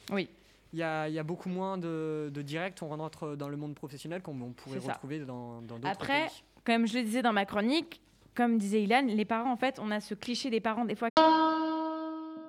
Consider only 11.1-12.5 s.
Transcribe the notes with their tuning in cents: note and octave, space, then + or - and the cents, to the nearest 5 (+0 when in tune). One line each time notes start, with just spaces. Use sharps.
D#4 +40